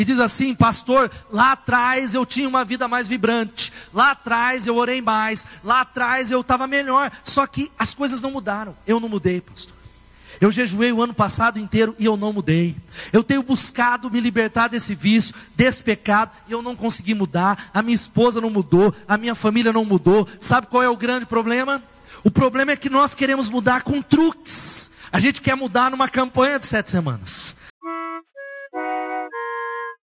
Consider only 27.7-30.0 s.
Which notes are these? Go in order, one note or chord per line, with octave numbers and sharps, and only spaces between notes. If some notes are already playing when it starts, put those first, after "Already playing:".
E4 C#6
C#5
D#4 F#4 B4 F#5
A#4 C6 G#6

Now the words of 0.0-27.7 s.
diz assim, pastor, lá atrás eu tinha uma vida mais vibrante, lá atrás eu orei mais, lá atrás eu estava melhor, só que as coisas não mudaram, eu não mudei, pastor. Eu jejuei o ano passado inteiro e eu não mudei. Eu tenho buscado me libertar desse vício, desse pecado, e eu não consegui mudar. A minha esposa não mudou, a minha família não mudou. Sabe qual é o grande problema? O problema é que nós queremos mudar com truques. A gente quer mudar numa campanha de sete semanas.